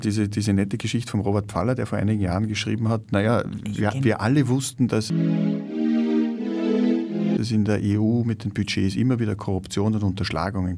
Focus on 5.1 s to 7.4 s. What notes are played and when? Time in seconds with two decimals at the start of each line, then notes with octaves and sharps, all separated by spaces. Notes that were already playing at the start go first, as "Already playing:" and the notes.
Already playing: E3 G#3 C#4
5.61 A#3 D#4 G4
6.32 G#3 B3 E4 A4
7.04 E3 G#3 C4 F4